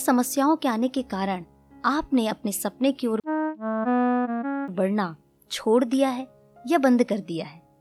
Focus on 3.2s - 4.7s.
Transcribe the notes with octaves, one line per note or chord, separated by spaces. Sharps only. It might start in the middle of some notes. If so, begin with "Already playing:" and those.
D#4
A3
B3
A#3
C#4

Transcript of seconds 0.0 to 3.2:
समस्याओं के आने के कारण आपने अपने सपने की ओर